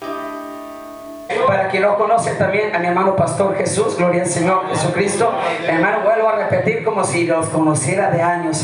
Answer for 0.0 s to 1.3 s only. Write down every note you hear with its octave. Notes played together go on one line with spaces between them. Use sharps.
A3 D4 E4 G4 D#5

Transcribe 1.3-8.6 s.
Para quien no conoce también a mi hermano pastor Jesús. Gloria al Señor Jesucristo. Hermano, vuelvo a repetir como si los conociera de años.